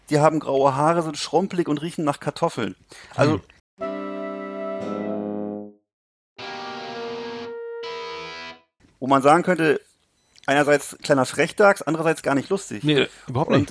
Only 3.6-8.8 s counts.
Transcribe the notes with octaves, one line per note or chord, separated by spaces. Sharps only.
G3 C4 D4 E5
G#2 F3 B3 C4
B2 A#3 G4
A#4
B3 E4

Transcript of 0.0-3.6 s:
Die haben graue Haare, sind schrumpelig und riechen nach Kartoffeln. Also,